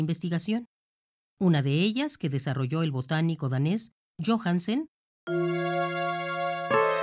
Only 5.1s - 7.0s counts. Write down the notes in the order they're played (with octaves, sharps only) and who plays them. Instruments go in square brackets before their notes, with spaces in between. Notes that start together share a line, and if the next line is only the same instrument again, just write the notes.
[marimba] E3 F4 [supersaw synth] C#5 F5
[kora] A4 C#5 [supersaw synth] C5 D#5 E5 [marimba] C6 D6